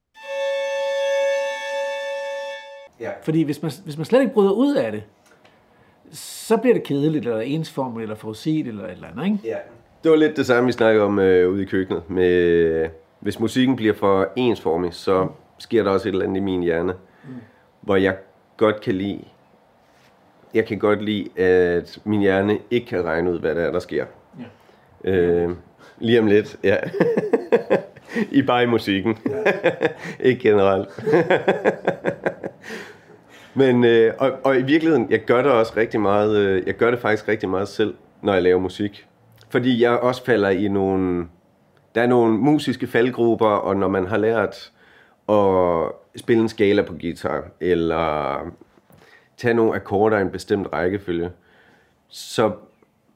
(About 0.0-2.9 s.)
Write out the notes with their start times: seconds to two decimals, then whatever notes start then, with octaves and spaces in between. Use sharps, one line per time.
0.21 C#5 A5